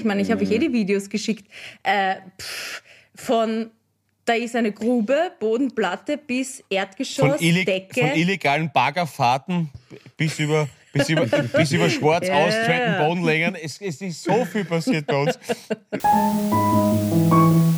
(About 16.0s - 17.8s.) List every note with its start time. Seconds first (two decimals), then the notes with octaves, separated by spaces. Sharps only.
16.04 G#5
16.13 G#3 A5
16.32 G#3
16.52 G#2 B5
16.72 G#2
16.92 G#2
17.11 E3
17.31 E3 C#6
17.51 E3